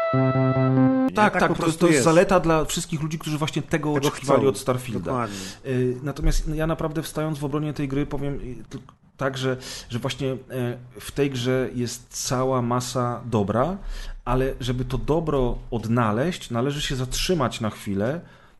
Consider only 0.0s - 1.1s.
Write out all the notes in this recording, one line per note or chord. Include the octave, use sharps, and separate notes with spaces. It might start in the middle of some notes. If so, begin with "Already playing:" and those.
Already playing: E5
C3
C3
C3
C4